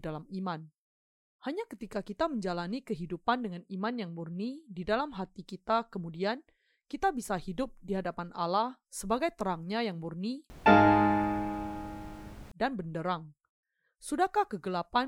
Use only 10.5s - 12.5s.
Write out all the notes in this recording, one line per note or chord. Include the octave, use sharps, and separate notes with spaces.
G#2 G#3 F5 A5